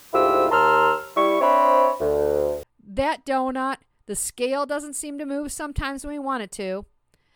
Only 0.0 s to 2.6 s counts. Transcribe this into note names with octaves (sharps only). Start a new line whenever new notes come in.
D2 G#2 E4 F4 G4 E6
D#2 A5 A#5 C6 E6 F6
G3 E4 C#6
C4 D4 C5 C#5 E5 B5
D2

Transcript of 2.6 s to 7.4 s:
that donut, the scale doesn't seem to move sometimes when we want it to.